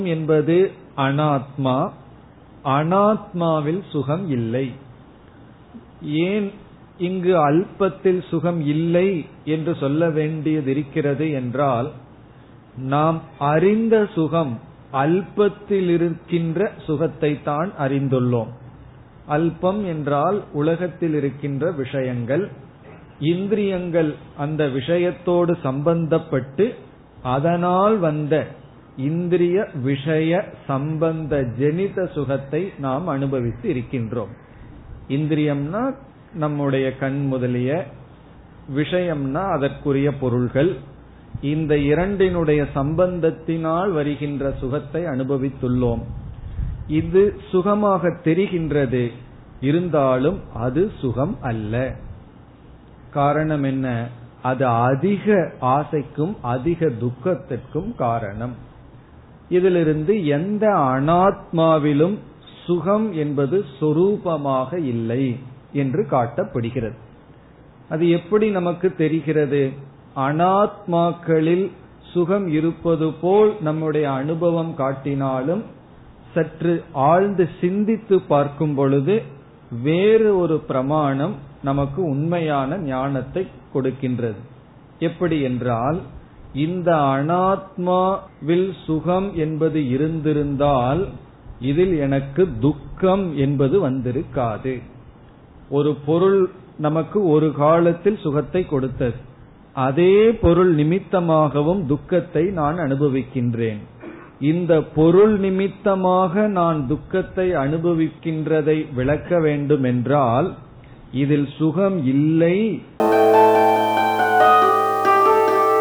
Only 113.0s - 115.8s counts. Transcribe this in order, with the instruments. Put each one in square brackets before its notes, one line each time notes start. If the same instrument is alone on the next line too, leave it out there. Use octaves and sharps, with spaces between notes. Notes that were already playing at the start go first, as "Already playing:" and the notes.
Already playing: [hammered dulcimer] A2 A3 C5 D#5
G5
A5
G5
G5
G5
F#5
D#5
G4
G4
A4
G4